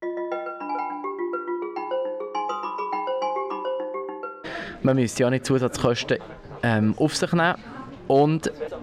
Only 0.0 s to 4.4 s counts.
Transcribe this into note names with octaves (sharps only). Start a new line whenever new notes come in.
F4 D#5
F4 D#5
B4 D#5 G5
B4
D4 B5
G#5
B4 G5 B5
D4
G4
F4
B4
F4
G#4
D#4 G5 B5
C5
D#4
G#4
D#4 G#5 C6
B4 C6 D#6
D#4 B5 D6
G#4 B5 D6
D#4 G5 B5
C5
D#4 G#5 C6
G4
D#4 B5 D6
C5
D#4
G4
D#4
B4